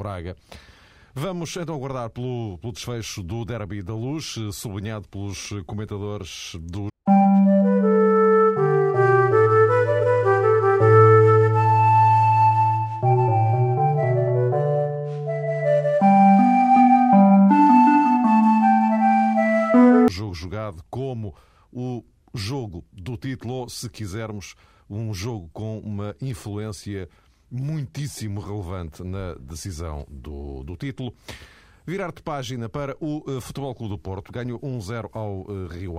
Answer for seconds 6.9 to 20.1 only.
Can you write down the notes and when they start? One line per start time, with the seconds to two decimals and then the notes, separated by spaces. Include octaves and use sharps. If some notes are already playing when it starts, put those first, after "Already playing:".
7.07 G3 G5
7.44 D5
7.63 B4
7.82 A4
8.56 D3 G4
8.94 B2 G4
9.31 A2 A4
9.50 A4
9.68 B4
9.87 D5
10.01 A4
10.05 B4
10.24 G4
10.42 A4
10.61 G4
10.80 A2 A4
11.54 A5
13.03 B2 G5
13.16 A5
13.28 A2 G5
13.53 B2
13.77 D3 G5
13.97 E5
14.03 B2
14.15 D5
14.27 B2
14.34 B4
14.52 D3 D5
15.27 E5
15.46 E5
15.64 D5
15.83 D5
16.01 G3 G5
16.39 B3
16.76 B3
17.13 G3
17.50 D4 A5
17.69 B3
17.87 D4
18.05 B3
18.24 A3 A5
18.44 A5
18.62 G5
18.81 A5
18.91 E5
19.00 G5
19.36 E5
19.73 B3 B4
19.93 A4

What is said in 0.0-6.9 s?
Braga. Vamos então aguardar pelo, pelo desfecho do Derby da Luz, eh, sublinhado pelos comentadores do